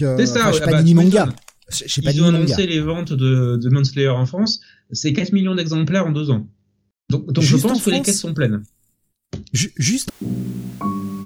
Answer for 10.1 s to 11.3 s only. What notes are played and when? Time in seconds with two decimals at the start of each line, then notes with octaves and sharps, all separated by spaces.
10.21 B1 B2 G3
10.81 G#1 G2 G3 C#6